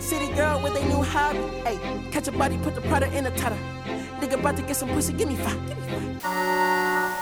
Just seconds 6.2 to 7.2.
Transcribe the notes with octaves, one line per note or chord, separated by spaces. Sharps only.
F#3 D4 A#5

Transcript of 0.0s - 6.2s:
City girl with a new hobby, ayy. Catch a body, put the product in a tutter. Nigga about to get some pussy, give me five.